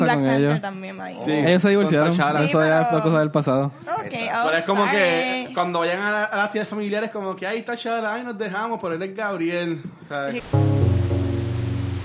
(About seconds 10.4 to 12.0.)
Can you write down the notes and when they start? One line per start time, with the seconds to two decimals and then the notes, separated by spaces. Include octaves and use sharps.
10.53 G#2 C#3
10.81 F#2 A#2
11.10 F#2 A#2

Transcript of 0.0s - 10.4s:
Black con Panther ellos. también ahí. Sí. Ellos se divorciaron. Eso ya pero- es cosa del pasado. Ok, Pero oh, es como que cuando vayan a, la- a las tiendas familiares, como que ahí está Chala, ay, nos dejamos, pero él es Gabriel. ¿sabes?